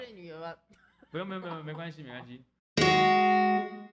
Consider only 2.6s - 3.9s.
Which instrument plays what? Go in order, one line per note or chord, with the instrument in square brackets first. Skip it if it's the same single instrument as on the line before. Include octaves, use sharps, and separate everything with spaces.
[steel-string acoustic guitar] G#3 F#4